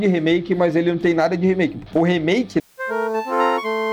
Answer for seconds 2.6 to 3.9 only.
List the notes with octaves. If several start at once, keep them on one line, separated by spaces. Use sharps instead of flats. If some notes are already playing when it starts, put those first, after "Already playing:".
C5
A3 A#4
A5
C4 F4 A4
A#5
C#6
A3 C6